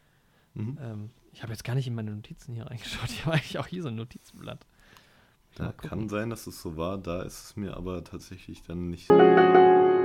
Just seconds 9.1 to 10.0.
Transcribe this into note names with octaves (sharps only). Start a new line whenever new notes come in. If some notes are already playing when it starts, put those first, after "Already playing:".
Already playing: F3 G#3 C#4 G#4
F#4
F#4
F#4